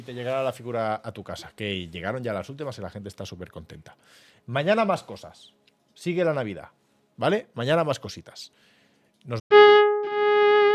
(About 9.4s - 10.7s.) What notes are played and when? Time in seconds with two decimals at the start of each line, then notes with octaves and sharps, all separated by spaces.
9.52 G#4
10.09 G#4